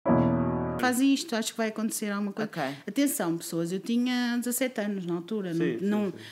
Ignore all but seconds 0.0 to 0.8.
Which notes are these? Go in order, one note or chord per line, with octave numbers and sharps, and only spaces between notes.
E2 B2 A#3 C#4 E4 F#4